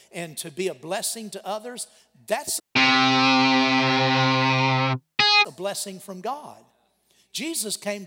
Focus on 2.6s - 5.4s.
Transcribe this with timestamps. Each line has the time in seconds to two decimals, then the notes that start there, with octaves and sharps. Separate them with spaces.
2.76 C3
5.20 G#4